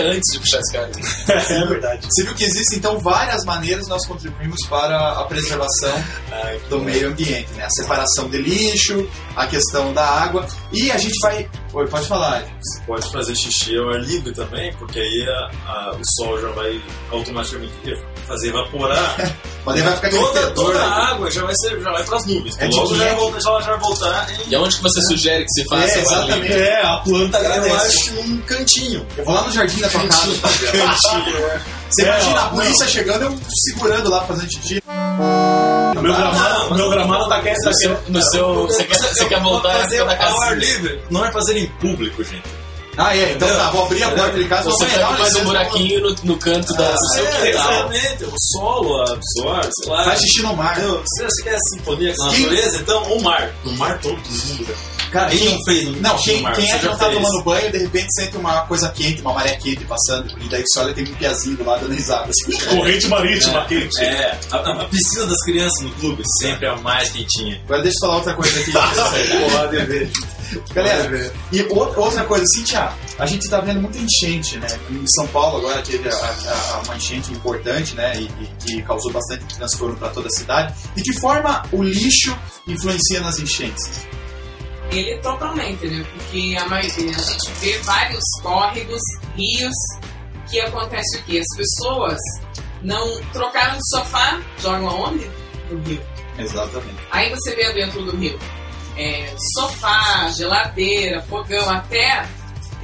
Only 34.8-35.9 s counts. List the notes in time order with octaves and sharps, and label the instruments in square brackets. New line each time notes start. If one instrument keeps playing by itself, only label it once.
[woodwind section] F#3 [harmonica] D4
[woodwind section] D#3 [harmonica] F#4
[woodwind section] A3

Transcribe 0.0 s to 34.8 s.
ser antes de puxar esse cara. É verdade. Você viu que existem, então, várias maneiras nós contribuímos para a preservação do meio ambiente, né? A separação de lixo, a questão da água. E a gente vai... Oi, pode falar. Você pode fazer xixi ao ar livre também, porque aí a- a- o sol já vai automaticamente fazer evaporar Mas aí vai ficar toda, toda né? a água, já vai, ser, já vai pras nuvens. É Logo já vai, quem? voltar, já, já vai voltar E aonde que você sugere que se faça? É, exatamente. livre? É, a planta Eu agradece. acho um cantinho. Eu vou lá no jardim da tua casa. Cantinho, é. Você É, imagina ó, a polícia chegando eu segurando lá fazendo xixi.